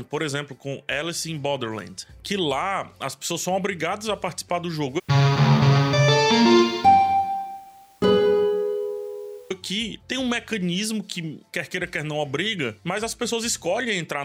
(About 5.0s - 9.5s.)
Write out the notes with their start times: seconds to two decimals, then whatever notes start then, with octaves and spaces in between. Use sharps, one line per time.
5.09 C#3
5.37 D2
5.62 C#3
5.93 D5
6.08 A4
6.30 A#3
6.46 F4
6.84 G5
8.02 G#4 B4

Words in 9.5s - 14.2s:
Aqui tem um mecanismo que, quer queira, quer não, obriga, mas as pessoas escolhem entrar